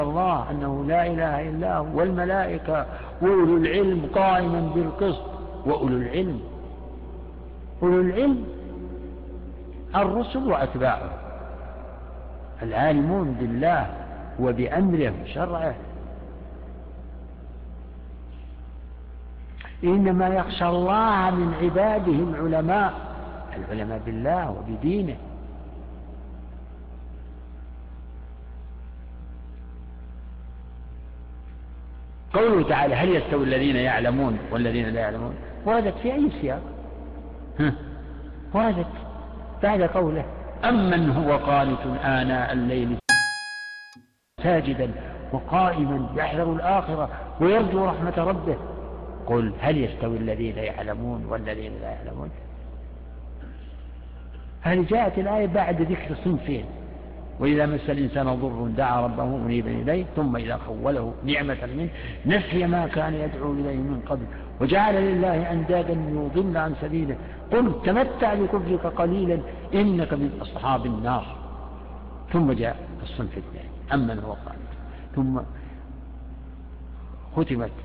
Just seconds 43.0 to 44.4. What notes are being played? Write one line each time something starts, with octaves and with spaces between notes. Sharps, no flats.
G#5